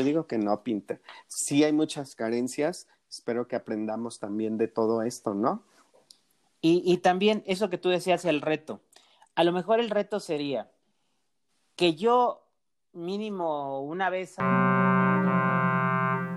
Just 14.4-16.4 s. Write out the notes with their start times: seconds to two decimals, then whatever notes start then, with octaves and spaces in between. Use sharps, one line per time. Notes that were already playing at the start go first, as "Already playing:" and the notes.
Already playing: C3 F#3
14.50 B3
14.76 F#3
15.00 D#4
15.24 C3 F3
15.48 F3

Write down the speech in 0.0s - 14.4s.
digo que no, Pinter. Sí hay muchas carencias, espero que aprendamos también de todo esto, ¿no? Y, también eso que tú decías, el reto. A lo mejor el reto sería que yo mínimo una vez